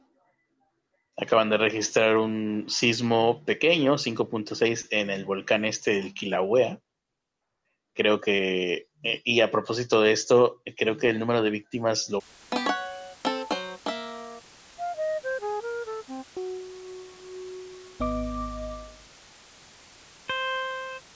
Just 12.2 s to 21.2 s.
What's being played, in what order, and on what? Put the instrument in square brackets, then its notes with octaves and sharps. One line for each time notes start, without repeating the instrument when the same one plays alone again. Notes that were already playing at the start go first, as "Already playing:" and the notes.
[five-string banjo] B3 G4
C#5 F#5
C4 A4
F#3 C5
A#3 E5
[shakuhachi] F5
D#5
C5
G#4
A#4
A4
C4
[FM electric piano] F#4
G#1 B3 D#5 D6
[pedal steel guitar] C5